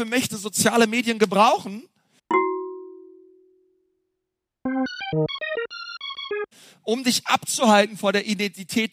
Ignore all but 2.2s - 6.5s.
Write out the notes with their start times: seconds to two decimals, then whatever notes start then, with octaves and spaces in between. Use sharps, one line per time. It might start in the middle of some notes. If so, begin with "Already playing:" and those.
2.31 E4 F#4
4.65 C4
4.86 F#6
5.01 G5
5.13 D#3
5.29 C#6
5.41 D#5
5.57 A#4
5.71 F6
6.01 C#6
6.17 C#6
6.31 G#4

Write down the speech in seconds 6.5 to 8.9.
um dich abzuhalten vor der Identität,